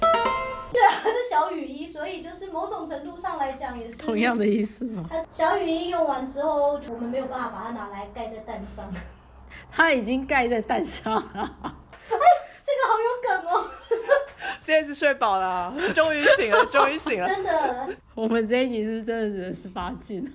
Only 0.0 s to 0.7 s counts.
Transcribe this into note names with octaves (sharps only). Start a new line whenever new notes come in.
E5
A#4
C5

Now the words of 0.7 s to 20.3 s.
对啊，它是小雨衣，所以就是某种程度上来讲也是同样的意思嘛？它 小雨衣用完之后，我们没有办法把它拿来盖在蛋上。它已经盖在蛋上了。这个好有梗哦，今天是睡饱了，终于醒了， 终于醒了。真的，我们这一集是不是真的只能十八禁？